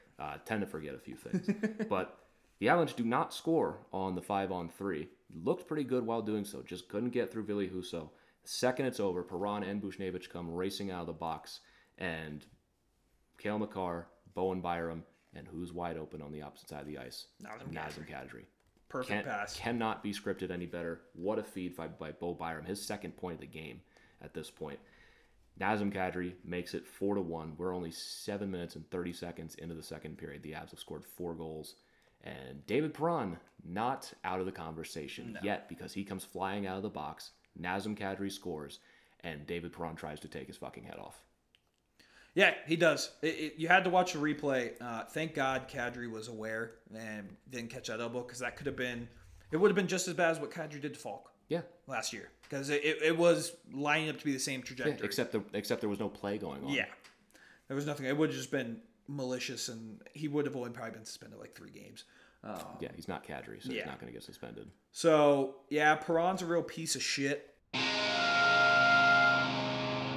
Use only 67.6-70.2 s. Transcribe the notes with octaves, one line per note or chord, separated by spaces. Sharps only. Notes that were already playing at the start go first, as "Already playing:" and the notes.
C3 G#3
F5